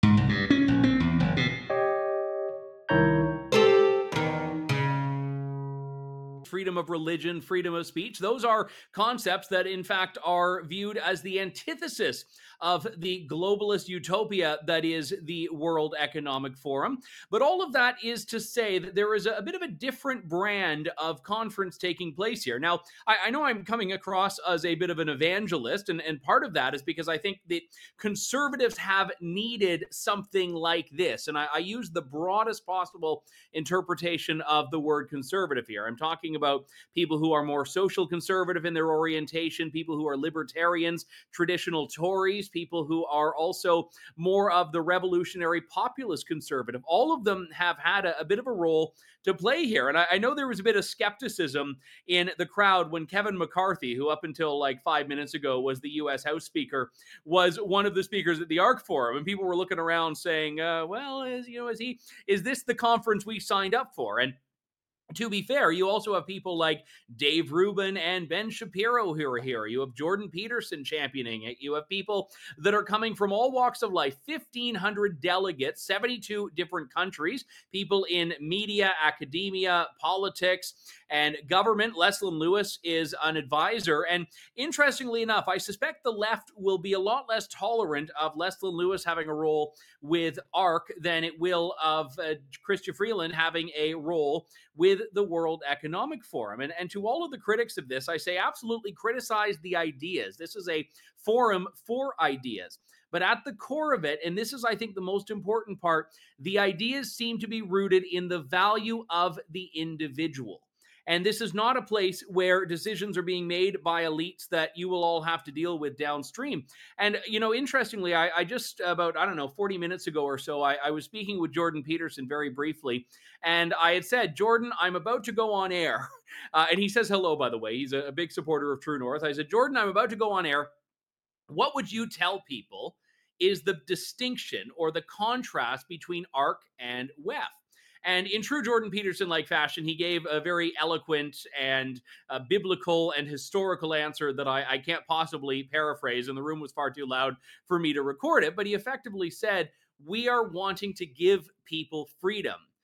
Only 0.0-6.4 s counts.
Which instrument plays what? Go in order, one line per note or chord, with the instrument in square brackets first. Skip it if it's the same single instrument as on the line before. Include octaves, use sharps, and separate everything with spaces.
[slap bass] G#2
C2
G2
C#4
A#1
C4
E2
F#1
B2
[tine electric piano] G4 C#5 D#5
C2 D#3 E4 C#5 A#5 G6
[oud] G4 A4 C5
E2 D#3
C#3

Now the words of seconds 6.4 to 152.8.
freedom of religion, freedom of speech. Those are concepts that, in fact, are viewed as the antithesis of the globalist utopia that is the World Economic Forum. But all of that is to say that there is a, a bit of a different brand of conference taking place here. Now, I, I know I'm coming across as a bit of an evangelist, and, and part of that is because I think that conservatives have needed something like this. And I, I use the broadest possible interpretation of the word conservative here. I'm talking about people who are more social conservative in their orientation, people who are libertarians, traditional Tories, people who are also more of the revolutionary populist conservative. All of them have had a, a bit of a role to play here. And I, I know there was a bit of skepticism in the crowd when Kevin McCarthy, who up until like five minutes ago was the U.S. House Speaker, was one of the speakers at the ARC Forum, and people were looking around saying, uh, "Well, is you know, is he is this the conference we signed up for?" And to be fair, you also have people like Dave Rubin and Ben Shapiro who are here. You have Jordan Peterson championing it. You have people that are coming from all walks of life 1,500 delegates, 72 different countries, people in media, academia, politics, and government. Leslyn Lewis is an advisor. And interestingly enough, I suspect the left will be a lot less tolerant of Leslyn Lewis having a role with ARC than it will of uh, Chrystia Freeland having a role with the World Economic Forum. And, and to all of the critics of this, I say absolutely criticize the ideas. This is a forum for ideas. But at the core of it, and this is, I think, the most important part, the ideas seem to be rooted in the value of the individual. And this is not a place where decisions are being made by elites that you will all have to deal with downstream. And, you know, interestingly, I, I just about, I don't know, 40 minutes ago or so, I, I was speaking with Jordan Peterson very briefly. And I had said, Jordan, I'm about to go on air. Uh, and he says hello, by the way. He's a, a big supporter of True North. I said, Jordan, I'm about to go on air. What would you tell people? Is the distinction or the contrast between ARC and WEF? And in true Jordan Peterson like fashion, he gave a very eloquent and uh, biblical and historical answer that I, I can't possibly paraphrase, and the room was far too loud for me to record it. But he effectively said, We are wanting to give people freedom